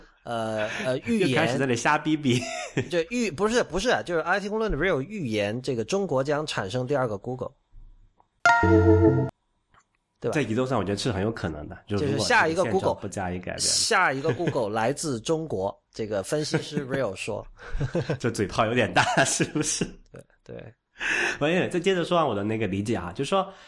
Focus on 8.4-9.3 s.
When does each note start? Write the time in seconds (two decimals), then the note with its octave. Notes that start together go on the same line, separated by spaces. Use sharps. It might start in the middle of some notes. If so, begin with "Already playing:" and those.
8.45 F5 A#5
8.63 F#2 E4 A4
9.07 C3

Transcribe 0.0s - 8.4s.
呃呃预言开始在那里瞎逼逼，就预不是不是，就是 IT 公论的 Real 预言，这个中国将产生第二个 Google。